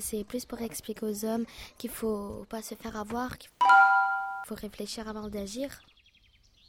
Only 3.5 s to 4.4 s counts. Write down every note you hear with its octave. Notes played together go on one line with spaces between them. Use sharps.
G5 B5 F6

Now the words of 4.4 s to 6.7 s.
faut réfléchir avant d'agir.